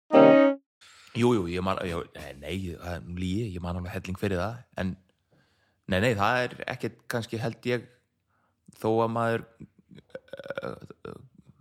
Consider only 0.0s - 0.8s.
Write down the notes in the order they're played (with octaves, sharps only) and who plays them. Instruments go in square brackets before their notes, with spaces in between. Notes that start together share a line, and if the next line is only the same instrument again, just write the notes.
[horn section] C3 D#3 G3 A#3 C#4 D#4